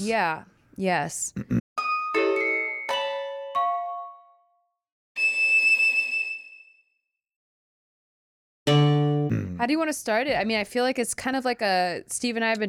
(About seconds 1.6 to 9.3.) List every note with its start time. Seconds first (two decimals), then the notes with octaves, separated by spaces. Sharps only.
1.78 D#6
2.14 E4 G4 A4 C#5 D#5
2.36 C7 C#7
2.89 C#5 A5 B5 F#7
3.55 F5 C#6
5.17 E7
8.67 D3 D5 C#6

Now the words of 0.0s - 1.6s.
Yeah. Yes.